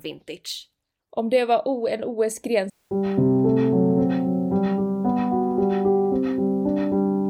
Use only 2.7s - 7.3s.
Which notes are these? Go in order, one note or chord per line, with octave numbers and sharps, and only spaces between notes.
G3
C3
A3
F#3
C4
F#3
G3
G4
B3
F#4
G3
G4
C4
G3
D4
G3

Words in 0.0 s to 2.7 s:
vintage. Om det var o- en OS-gren